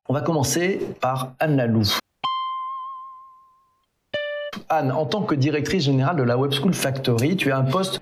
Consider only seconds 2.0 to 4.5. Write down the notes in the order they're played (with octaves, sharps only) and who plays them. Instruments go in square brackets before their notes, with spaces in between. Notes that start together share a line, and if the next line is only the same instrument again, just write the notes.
[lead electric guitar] C6
D5